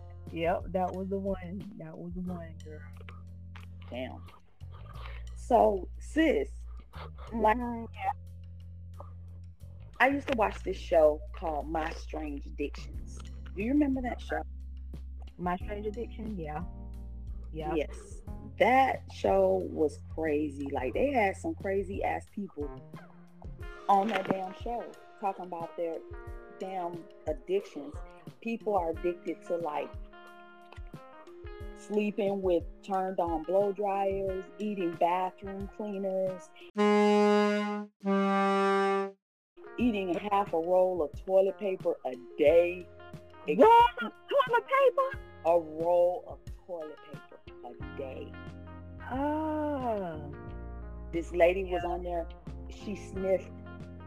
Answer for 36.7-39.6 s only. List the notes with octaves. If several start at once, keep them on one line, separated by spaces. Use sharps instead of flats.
G#3
G3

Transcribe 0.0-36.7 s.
Yep, that was the one. That was the one, girl. Damn. So, sis, like Mhm. I used to watch this show called My Strange Addictions. Do you remember that show? My strange addiction. Yeah, yeah. Yes. That show was crazy. Like they had some crazy ass people on that damn show talking about their damn addictions. People are addicted to like sleeping with turned on blow dryers, eating bathroom cleaners,